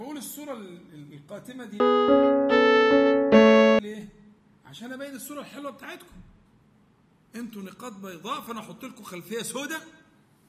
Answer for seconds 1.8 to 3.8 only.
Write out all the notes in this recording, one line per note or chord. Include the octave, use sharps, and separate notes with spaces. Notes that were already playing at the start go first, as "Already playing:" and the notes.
Already playing: B3 G#4
C#4
B3 A4
C#4
A3 C#5